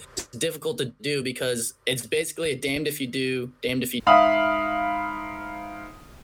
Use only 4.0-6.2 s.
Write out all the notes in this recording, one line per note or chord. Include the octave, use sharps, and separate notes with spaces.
G#2 E5 F5 B5 D#6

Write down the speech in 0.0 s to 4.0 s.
It's difficult to do because it's basically a damned if you do, damned if you